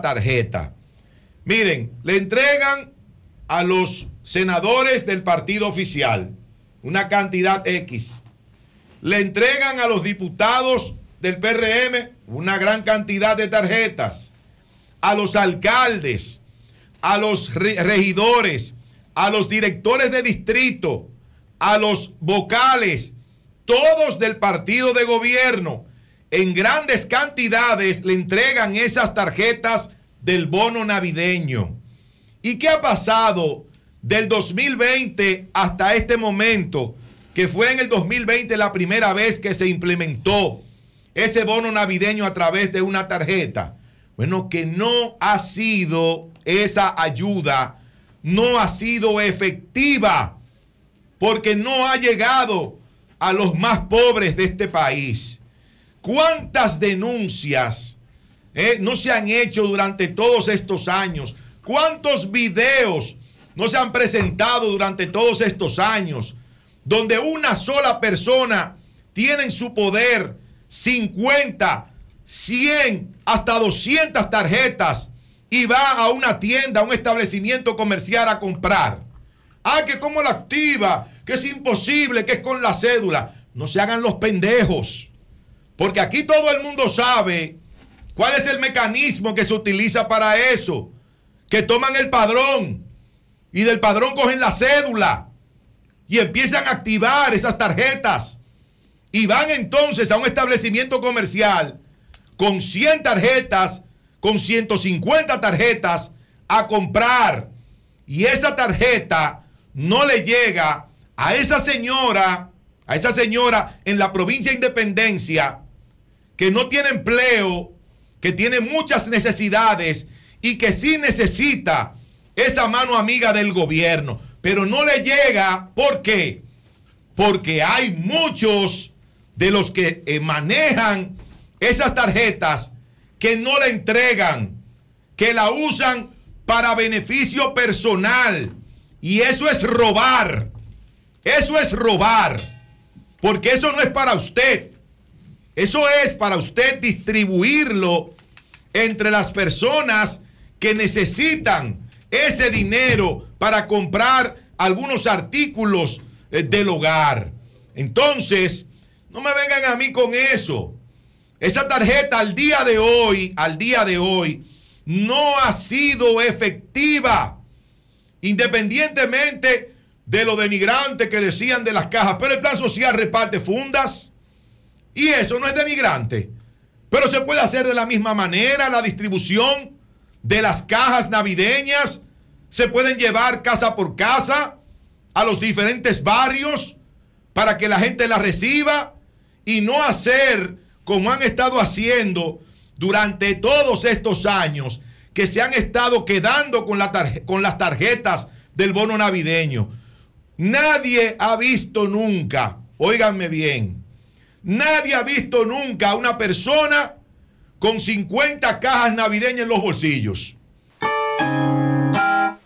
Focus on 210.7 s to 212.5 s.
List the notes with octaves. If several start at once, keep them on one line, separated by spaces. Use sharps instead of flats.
A4 D5
C#3 C4 D#4 G#5
G#3 E4 G5 F6